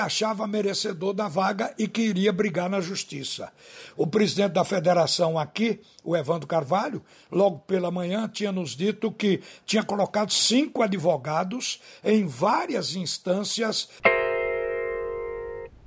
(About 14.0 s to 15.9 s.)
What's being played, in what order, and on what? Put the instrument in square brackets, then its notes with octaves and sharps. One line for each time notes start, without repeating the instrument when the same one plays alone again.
[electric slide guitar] F#4 G#4 A#4 C5 E5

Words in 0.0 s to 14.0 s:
achava merecedor da vaga e que iria brigar na justiça. O presidente da federação aqui, o Evandro Carvalho, logo pela manhã tinha nos dito que tinha colocado cinco advogados em várias instâncias